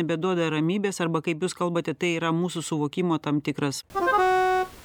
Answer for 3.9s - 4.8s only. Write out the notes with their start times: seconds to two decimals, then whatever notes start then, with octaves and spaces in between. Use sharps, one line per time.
3.95 G4
4.01 F4
4.06 C5
4.12 G#4
4.18 F#4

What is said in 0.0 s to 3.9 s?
nebeduoda ramybės arba, kaip jūs kalbate, tai yra mūsų suvokimo tam tikras